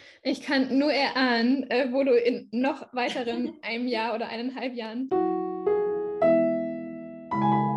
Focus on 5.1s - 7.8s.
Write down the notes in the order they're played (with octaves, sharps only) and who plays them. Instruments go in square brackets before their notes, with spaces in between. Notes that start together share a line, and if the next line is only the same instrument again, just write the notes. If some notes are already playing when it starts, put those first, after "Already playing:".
[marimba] F#3 E4 [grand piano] F#4
[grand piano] G#4
[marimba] E3 G#3 B3 E4 [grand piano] E5
[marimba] C#3 G#3 E4 [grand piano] B5
[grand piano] G#5
B5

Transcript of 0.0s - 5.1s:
Ich kann nur erahnen, äh, wo du in noch weiteren einem Jahr oder eineinhalb Jahren